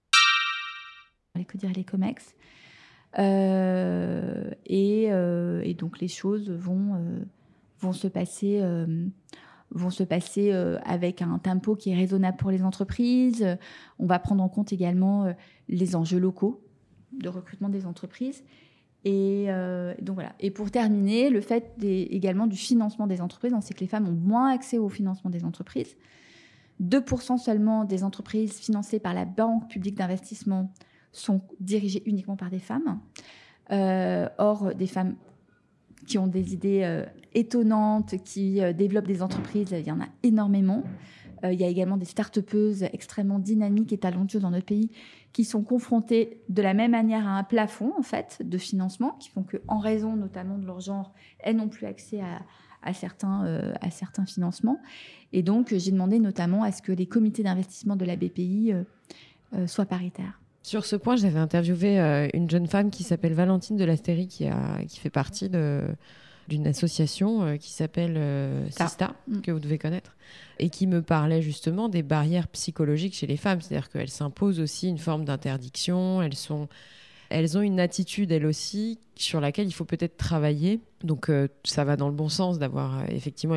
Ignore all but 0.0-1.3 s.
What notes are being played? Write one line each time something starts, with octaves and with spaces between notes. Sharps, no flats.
D6 E6 F6 G6 A#6